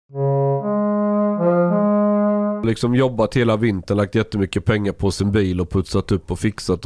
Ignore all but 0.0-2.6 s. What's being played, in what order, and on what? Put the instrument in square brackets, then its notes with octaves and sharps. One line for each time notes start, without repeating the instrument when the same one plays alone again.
[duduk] C#3
G#3
F3
G#3